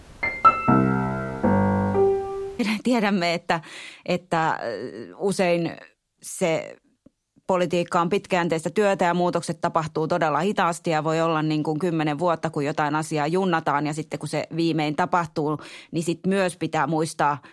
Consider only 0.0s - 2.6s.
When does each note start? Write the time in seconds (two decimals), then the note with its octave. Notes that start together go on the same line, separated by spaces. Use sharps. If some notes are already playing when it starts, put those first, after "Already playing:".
0.23 C7
0.45 E6
0.68 C2
1.43 G1
1.94 G4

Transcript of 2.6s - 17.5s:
tiedämme, että, että usein se politiikka on pitkäjänteistä työtä ja muutokset tapahtuu todella hitaasti ja voi olla niin kuin kymmenen vuotta, kun jotain asiaa junnataan ja sitten kun se viimein tapahtuu, niin sitten myös pitää muistaa